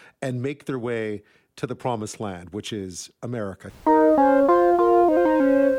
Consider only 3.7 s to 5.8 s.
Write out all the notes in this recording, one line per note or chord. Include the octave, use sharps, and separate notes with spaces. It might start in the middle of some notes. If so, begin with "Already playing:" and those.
D#4 A#4
C#4 C5
F4 C5
F4 A#4
D#4 C5
F4
D#4
C#4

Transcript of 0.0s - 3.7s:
and make their way to the promised land, which is America.